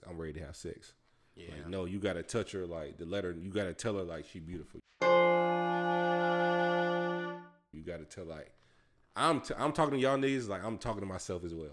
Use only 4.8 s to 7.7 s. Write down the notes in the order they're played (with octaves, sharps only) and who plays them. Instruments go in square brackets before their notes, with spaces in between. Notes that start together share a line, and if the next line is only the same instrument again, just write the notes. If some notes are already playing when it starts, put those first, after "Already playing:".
[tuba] F3 [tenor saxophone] D4 [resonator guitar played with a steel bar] C5 [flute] G#5